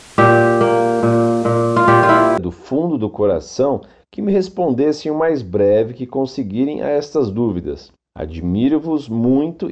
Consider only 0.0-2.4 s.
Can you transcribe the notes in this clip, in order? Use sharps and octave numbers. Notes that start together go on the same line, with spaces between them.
A#2 G4
A#3
A#2
A#2
F4
A#2 G4
F4
E4